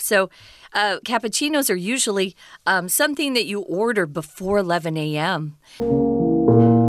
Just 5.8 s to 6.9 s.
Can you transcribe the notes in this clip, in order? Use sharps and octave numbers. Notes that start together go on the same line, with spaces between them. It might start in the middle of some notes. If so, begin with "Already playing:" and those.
Already playing: C#2 A#3
C#3
E3
A#2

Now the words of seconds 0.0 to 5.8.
So, uh, cappuccinos are usually um, something that you order before 11 a.m.